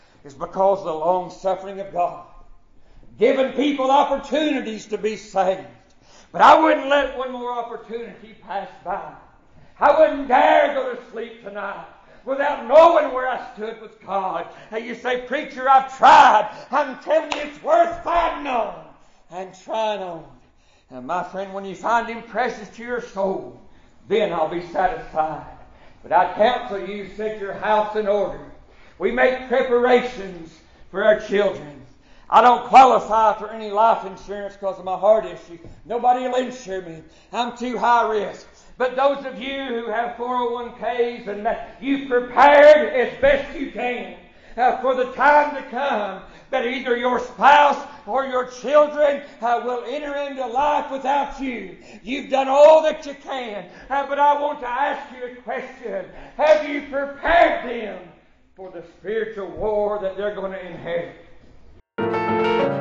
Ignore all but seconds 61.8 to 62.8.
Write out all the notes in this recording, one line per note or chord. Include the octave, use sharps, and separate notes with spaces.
A2 F3 A3 A#4
A4
A2 F3 A3 A4
A4
A#4
C#3 G3 C#4